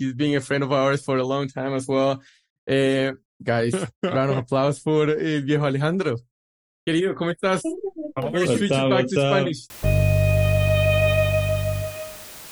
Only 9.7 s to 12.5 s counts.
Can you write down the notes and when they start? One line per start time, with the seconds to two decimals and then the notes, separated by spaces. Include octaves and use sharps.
9.84 G1 D#5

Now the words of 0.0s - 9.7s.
He's being a friend of ours for a long time as well. Eh, guys, round of applause for eh, viejo Alejandro. Querido, ¿cómo estás? We're What's switching up, back to? Spanish.